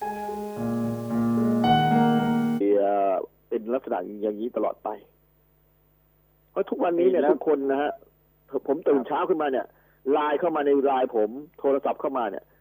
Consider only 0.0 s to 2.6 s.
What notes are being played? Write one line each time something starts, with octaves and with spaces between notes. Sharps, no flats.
G#3 G#5
G#3
A#2
A#2
A#2
G#3
D#3 F#5
A#3
A#3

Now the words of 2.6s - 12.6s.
เอ่อเป็นลักษณะอย่างนี้ตลอดไปเพราะทุกวันนี้เนี่ยแล้วทุกคนนะฮะผมตื่นเช้าขึ้นมาเนี่ยไลน์เข้ามาในไลน์ผมโทรศัพท์เข้ามาเนี่ย